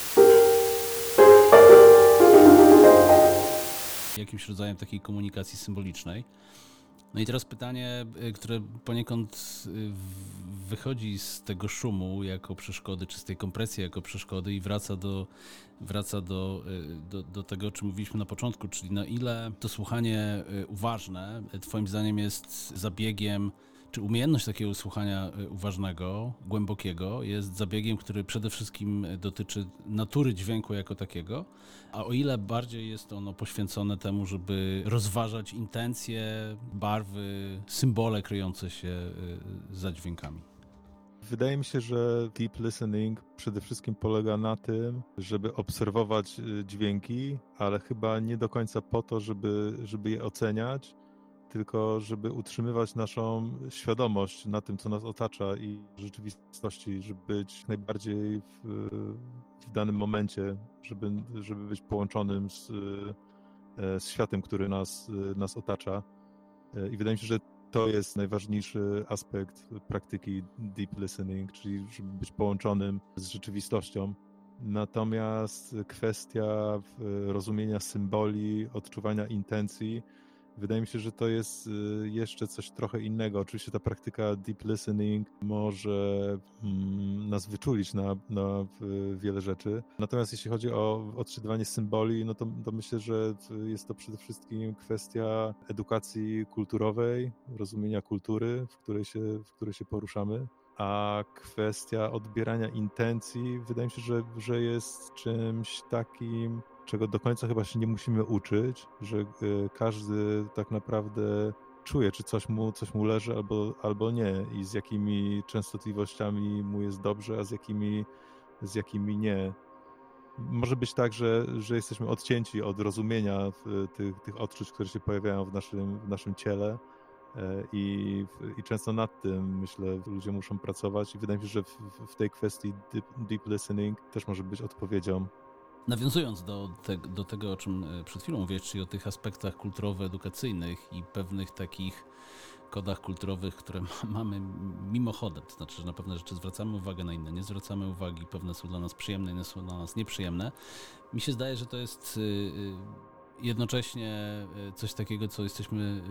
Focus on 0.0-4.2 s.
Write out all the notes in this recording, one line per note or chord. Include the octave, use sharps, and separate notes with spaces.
G4 A#4
G#4 C5
A#4 D5
G4 A#4
F4 G#4
D#4 G4
D4 F4
D#4 G4
F4 G#4
C5 D#5
D#5 G5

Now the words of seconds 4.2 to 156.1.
jakimś rodzajem takiej komunikacji symbolicznej. No i teraz pytanie, y, które poniekąd y, wychodzi z tego szumu jako przeszkody, czy z tej kompresji jako przeszkody i wraca do, wraca do, do, do tego, o czym mówiliśmy na początku, czyli na ile to słuchanie uważne Twoim zdaniem jest zabiegiem czy umiejętność takiego słuchania y, uważnego, głębokiego jest zabiegiem, który przede wszystkim y, dotyczy natury dźwięku jako takiego, a o ile bardziej jest ono poświęcone temu, żeby rozważać intencje, barwy, symbole kryjące się y, za dźwiękami? Wydaje mi się, że deep listening przede wszystkim polega na tym, żeby obserwować dźwięki, ale chyba nie do końca po to, żeby, żeby je oceniać, tylko żeby utrzymywać naszą świadomość na tym, co nas otacza i rzeczywistości, żeby być najbardziej w, w danym momencie, żeby, żeby być połączonym z, e, z światem, który nas, nas otacza. E, I wydaje mi się, że to jest najważniejszy aspekt praktyki deep listening, czyli żeby być połączonym z rzeczywistością. Natomiast kwestia rozumienia symboli, odczuwania intencji, Wydaje mi się, że to jest y, jeszcze coś trochę innego. Oczywiście ta praktyka deep listening może mm, nas wyczulić na, na wiele rzeczy. Natomiast jeśli chodzi o odczytywanie symboli, no to, to myślę, że jest to przede wszystkim kwestia edukacji kulturowej, rozumienia kultury, w której się, w której się poruszamy. A kwestia odbierania intencji, wydaje mi się, że, że jest czymś takim, czego do końca chyba się nie musimy uczyć, że e, każdy tak naprawdę czuje, czy coś mu, coś mu leży albo, albo nie i z jakimi częstotliwościami mu jest dobrze, a z jakimi, z jakimi nie. Może być tak, że, że jesteśmy odcięci od rozumienia tych, tych odczuć, które się pojawiają w naszym, w naszym ciele e, i, i często nad tym, myślę, ludzie muszą pracować i wydaje mi się, że w, w tej kwestii deep, deep listening też może być odpowiedzią Nawiązując do, te, do tego, o czym e, przed chwilą mówiłeś, czyli o tych aspektach kulturowo-edukacyjnych i pewnych takich kodach kulturowych, które mamy mimochodem, to znaczy, że na pewne rzeczy zwracamy uwagę, na inne nie zwracamy uwagi, pewne są dla nas przyjemne, inne są dla nas nieprzyjemne. Mi się zdaje, że to jest y, y, jednocześnie e, coś takiego, co jesteśmy,